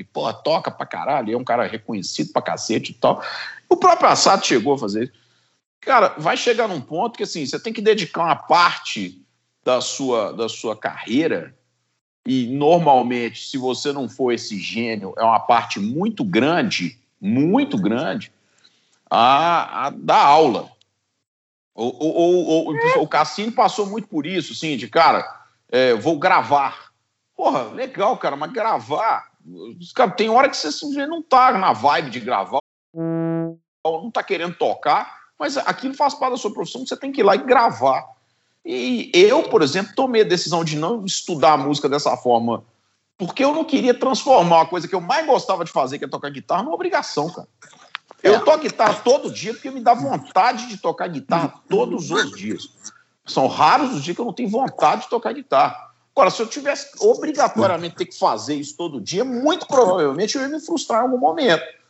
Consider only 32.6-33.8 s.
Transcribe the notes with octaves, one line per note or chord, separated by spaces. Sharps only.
E3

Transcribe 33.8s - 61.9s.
ou não tá querendo tocar, mas aquilo faz parte da sua profissão, você tem que ir lá e gravar. E eu, por exemplo, tomei a decisão de não estudar a música dessa forma, porque eu não queria transformar uma coisa que eu mais gostava de fazer, que é tocar guitarra, numa obrigação, cara. Eu é. toco guitarra todo dia porque me dá vontade de tocar guitarra todos os dias. São raros os dias que eu não tenho vontade de tocar guitarra. Agora, se eu tivesse obrigatoriamente ter que fazer isso todo dia, muito provavelmente eu ia me frustrar em algum momento.